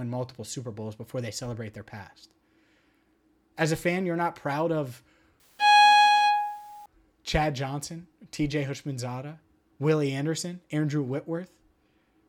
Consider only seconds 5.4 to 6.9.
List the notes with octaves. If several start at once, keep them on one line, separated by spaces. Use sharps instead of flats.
G#5